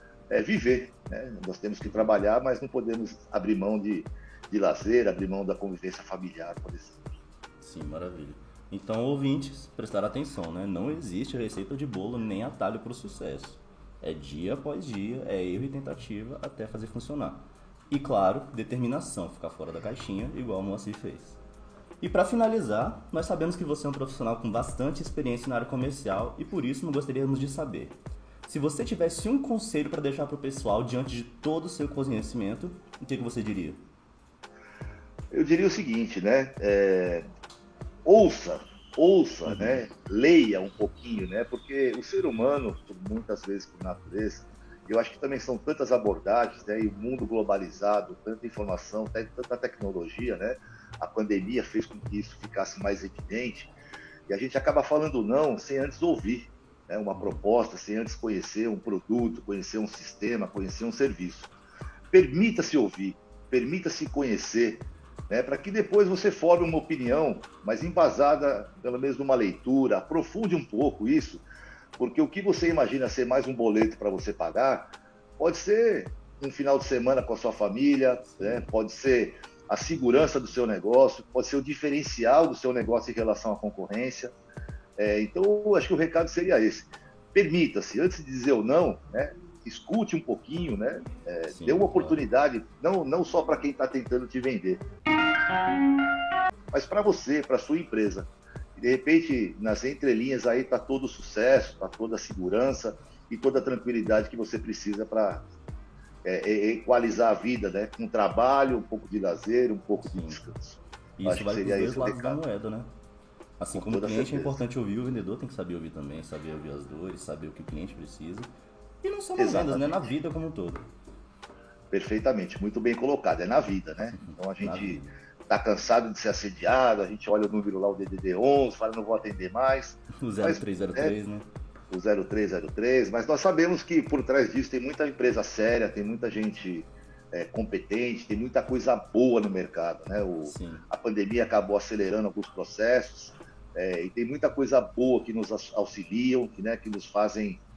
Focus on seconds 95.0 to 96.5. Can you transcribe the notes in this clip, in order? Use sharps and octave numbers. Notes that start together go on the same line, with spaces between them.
D#4
F5
G6
F#3
C#4
F5
F#4